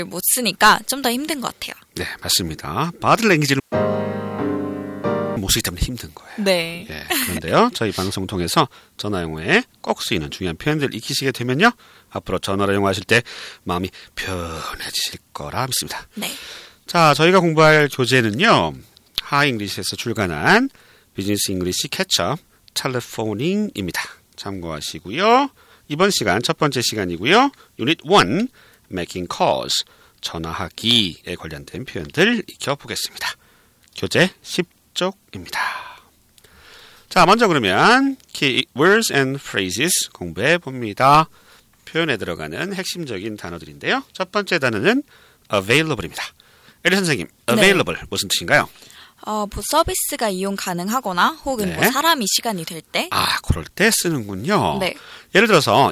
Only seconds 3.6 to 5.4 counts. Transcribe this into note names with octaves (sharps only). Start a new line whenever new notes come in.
G#2 D#3 G3 A#3 C5 D#5
G2 D3 G#3 C4
G#2 D#3 G3 A#3 A#4 D5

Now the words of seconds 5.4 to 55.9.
못 쓰기 때문에 힘든 거예요. 네. 예, 그런데요, 저희 방송 통해서 전화 영어에 꼭 쓰이는 중요한 표현들 익히시게 되면요, 앞으로 전화로 영어하실 때 마음이 편해지실 거라 믿습니다. 네. 자, 저희가 공부할 교재는요, Hi English에서 출간한 Business English Catch Up Telephoning입니다. 참고하시고요. 이번 시간 첫 번째 시간이고요. 유닛 1 making calls 전화하기에 관련된 표현들 익혀보겠습니다. 교재 10쪽입니다. 자, 먼저 그러면 key words and phrases 공부해 봅니다. 표현에 들어가는 핵심적인 단어들인데요. 첫 번째 단어는 available입니다. 에리 선생님, available 무슨 뜻인가요? 어, 뭐 서비스가 이용 가능하거나 혹은 뭐 네. 사람이 시간이 될 때. 아, 그럴 때 쓰는군요. 네. 예를 들어서